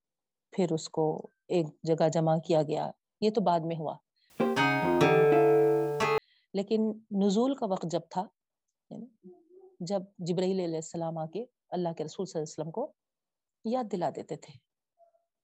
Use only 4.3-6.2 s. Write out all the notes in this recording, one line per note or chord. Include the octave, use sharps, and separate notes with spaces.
A#3 G4 C5
C#3 D#4 G#4 F#5
F2 F3
D3 E3 G4 A4
E4 A4 F5
A3 G#4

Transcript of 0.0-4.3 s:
پھر اس کو ایک جگہ جمع کیا گیا۔ یہ تو بعد میں ہوا۔